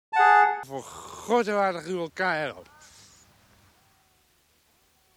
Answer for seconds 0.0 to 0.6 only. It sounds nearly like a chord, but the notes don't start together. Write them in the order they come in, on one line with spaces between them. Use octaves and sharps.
A5 F#5 G#4